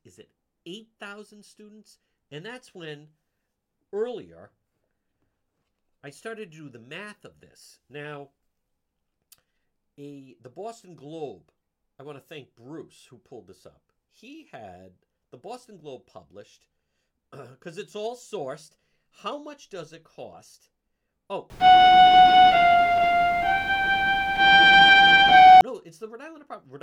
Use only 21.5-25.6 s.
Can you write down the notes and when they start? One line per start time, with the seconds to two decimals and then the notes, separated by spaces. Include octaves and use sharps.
21.62 F#5
22.54 F5
23.00 F5
23.46 G5
24.38 G5
25.30 F#5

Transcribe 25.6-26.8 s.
no, it's the Rhode Island Rhode